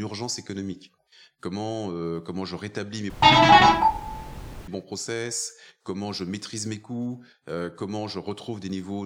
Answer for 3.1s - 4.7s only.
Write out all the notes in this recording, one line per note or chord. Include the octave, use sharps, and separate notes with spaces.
D#4 A5
E4
A5
E4
F#4 G#5
E4 G#5
A5